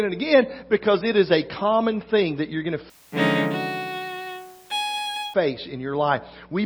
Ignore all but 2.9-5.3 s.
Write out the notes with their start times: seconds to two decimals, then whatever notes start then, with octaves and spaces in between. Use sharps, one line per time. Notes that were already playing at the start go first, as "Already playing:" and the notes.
3.13 D3 E3 F3 G#3 C#4 D#4
3.51 F#4
4.71 G#5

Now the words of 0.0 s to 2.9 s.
and again because it is a common thing that you're going to